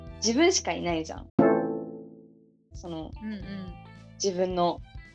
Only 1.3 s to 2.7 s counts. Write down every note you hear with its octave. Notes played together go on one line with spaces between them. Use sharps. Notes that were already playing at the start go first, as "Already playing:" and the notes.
E3 A3 C4 C#4 F4 A4